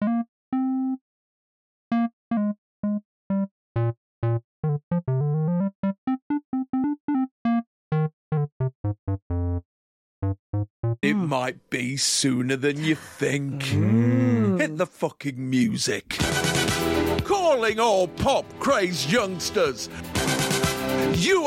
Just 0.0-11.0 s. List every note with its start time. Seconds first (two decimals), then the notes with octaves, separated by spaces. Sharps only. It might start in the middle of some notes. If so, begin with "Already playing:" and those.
0.02 G#3
0.07 A#3
0.53 C4
1.92 A#3
2.31 A#3
2.37 G#3
2.83 G#3
3.30 G3
3.76 A#2
4.23 A#2
4.64 D#3
4.69 D3
4.91 F3
5.08 C3
5.21 D3
5.34 D#3
5.48 F3
5.60 G3
5.83 G3
6.07 C4
6.30 D4
6.53 C4
6.73 C4
6.84 D4
7.08 D4
7.15 C4
7.45 A#3
7.92 D#3
8.32 D#3
8.37 D3
8.60 C3
8.84 G#2
9.08 G2
9.30 F2
10.22 G2
10.53 G#2
10.83 A#2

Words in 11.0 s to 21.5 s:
it might be sooner than you think. Hit the fucking music calling all pop crazed youngsters you